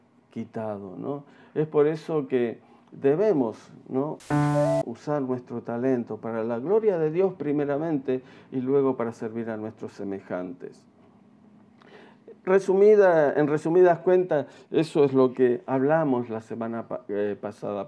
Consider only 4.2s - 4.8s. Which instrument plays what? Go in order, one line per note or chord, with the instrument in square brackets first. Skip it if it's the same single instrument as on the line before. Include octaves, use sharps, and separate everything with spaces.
[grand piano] D3
[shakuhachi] D5
E5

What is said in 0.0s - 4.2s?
quitado. ¿no? Es por eso que debemos ¿no?